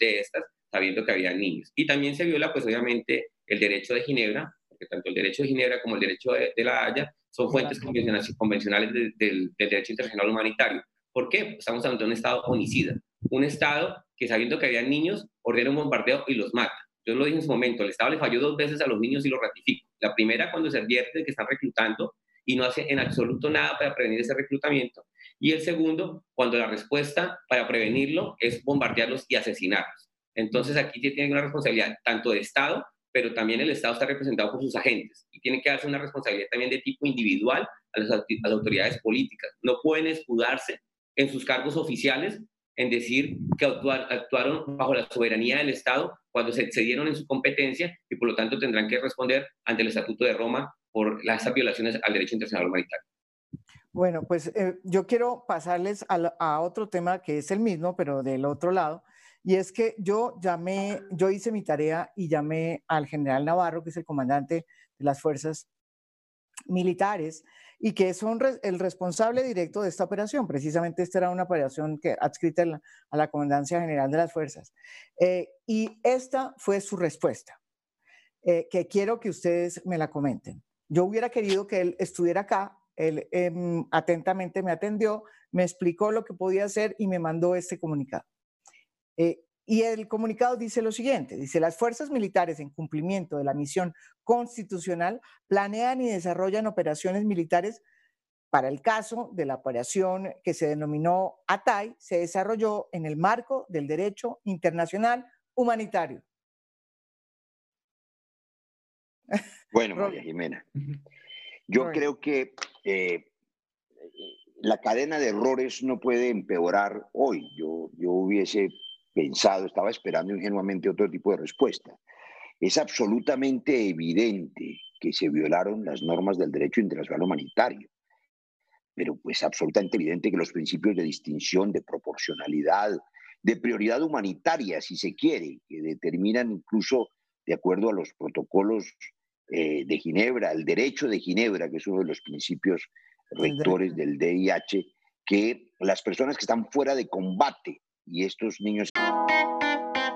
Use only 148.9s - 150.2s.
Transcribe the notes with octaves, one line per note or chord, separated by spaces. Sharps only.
G#3 B3 E4 F4
D#4
D4
C4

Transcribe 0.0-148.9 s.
de estas, sabiendo que había niños. Y también se viola, pues obviamente, el derecho de Ginebra, porque tanto el derecho de Ginebra como el derecho de, la Haya son fuentes convencionales, del, derecho internacional humanitario. ¿Por qué? Estamos hablando de un Estado homicida, un Estado que sabiendo que había niños, ordena un bombardeo y los mata. Yo lo dije en su momento, el Estado le falló dos veces a los niños y lo ratifico. La primera cuando se advierte que están reclutando y no hace en absoluto nada para prevenir ese reclutamiento. Y el segundo, cuando la respuesta para prevenirlo es bombardearlos y asesinarlos. Entonces aquí tiene una responsabilidad tanto de Estado, pero también el Estado está representado por sus agentes y tiene que darse una responsabilidad también de tipo individual a las, autoridades políticas. No pueden escudarse en sus cargos oficiales en decir que actuaron bajo la soberanía del Estado cuando se excedieron en su competencia y por lo tanto tendrán que responder ante el Estatuto de Roma por las violaciones al derecho internacional humanitario. Bueno, pues eh, yo quiero pasarles a, otro tema que es el mismo, pero del otro lado, Y es que yo llamé, yo hice mi tarea y llamé al general Navarro, que es el comandante de las fuerzas militares y que son el responsable directo de esta operación. Precisamente esta era una operación que adscrita a la, Comandancia General de las Fuerzas. Eh, y esta fue su respuesta, eh, que quiero que ustedes me la comenten. Yo hubiera querido que él estuviera acá, él em, atentamente me atendió, me explicó lo que podía hacer y me mandó este comunicado. Y el comunicado dice lo siguiente, dice, las fuerzas militares en cumplimiento de la misión constitucional planean y desarrollan operaciones militares para el caso de la operación que se denominó ATAI, se desarrolló en el marco del derecho internacional humanitario. Bueno, María Jimena, yo creo que eh, la cadena de errores no puede empeorar hoy. Yo, yo hubiese pensado, estaba esperando ingenuamente otro tipo de respuesta. Es absolutamente evidente que se violaron las normas del derecho internacional humanitario, pero pues absolutamente evidente que los principios de distinción, de proporcionalidad, de prioridad humanitaria, si se quiere, que determinan incluso de acuerdo a los protocolos eh, de Ginebra, el derecho de Ginebra, que es uno de los principios rectores del DIH, que las personas que están fuera de combate y estos niños